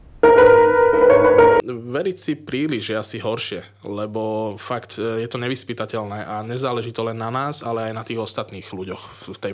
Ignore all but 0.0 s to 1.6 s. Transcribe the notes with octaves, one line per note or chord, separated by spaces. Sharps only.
A#4
B4
A#4
B4
C#5
B4
A#4